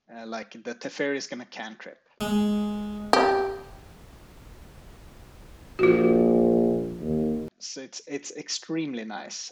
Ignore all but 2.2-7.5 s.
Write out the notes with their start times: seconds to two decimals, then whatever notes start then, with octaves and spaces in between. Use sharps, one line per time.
2.21 G#3
3.13 G4
5.79 A#1 F4 F#4
7.00 D#2